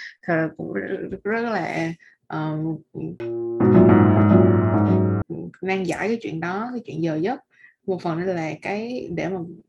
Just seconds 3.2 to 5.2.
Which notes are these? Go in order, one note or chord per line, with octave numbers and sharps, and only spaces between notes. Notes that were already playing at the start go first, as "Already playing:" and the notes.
Already playing: A#2
G#2 B2
F#2 A#2
G#2
G#2
F#2 A#2
G#2
F#2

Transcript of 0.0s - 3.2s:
thật là cũng rất là uh,